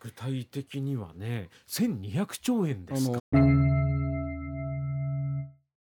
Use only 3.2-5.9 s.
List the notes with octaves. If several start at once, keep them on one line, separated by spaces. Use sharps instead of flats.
D#2 C#3 E5 E6 C7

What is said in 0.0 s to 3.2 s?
具体的にはね1200兆円ですか。